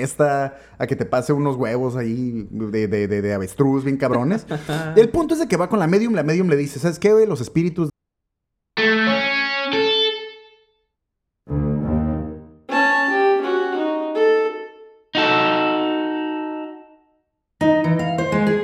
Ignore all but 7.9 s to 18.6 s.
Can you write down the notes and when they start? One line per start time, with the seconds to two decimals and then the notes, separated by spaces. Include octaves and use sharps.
8.78 A3
9.07 C#4
9.73 A4
11.48 D2
11.81 D#2
12.69 C#4 A5
13.09 G4
13.42 C#4 F#4
13.77 D#4
14.14 A4
15.15 D#4 F#4 A4
17.61 D#4
17.84 E3
17.99 F5
18.18 C5
18.32 G#3
18.47 G#4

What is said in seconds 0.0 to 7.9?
esta a que te pase unos huevos ahí de, de- de- de avestruz bien cabrones. El punto es de que va con la medium. La medium le dice, ¿sabes qué, güey? Los espíritus